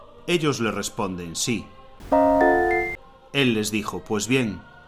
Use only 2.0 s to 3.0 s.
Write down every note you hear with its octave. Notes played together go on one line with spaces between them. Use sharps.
C#4 C5 D#5 F5 A#5
F4 A4 F5 F#5 A6
C7